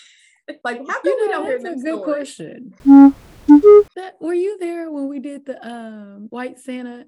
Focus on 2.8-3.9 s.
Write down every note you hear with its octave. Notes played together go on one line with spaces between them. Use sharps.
C#4
D4
G#4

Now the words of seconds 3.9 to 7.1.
That were you there when we did the um white Santa?